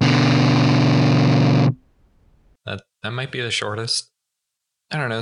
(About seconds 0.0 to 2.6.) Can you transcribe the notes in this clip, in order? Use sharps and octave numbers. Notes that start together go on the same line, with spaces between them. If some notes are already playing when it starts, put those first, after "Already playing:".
B2 D3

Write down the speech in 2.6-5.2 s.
That that might be the shortest. I don't know.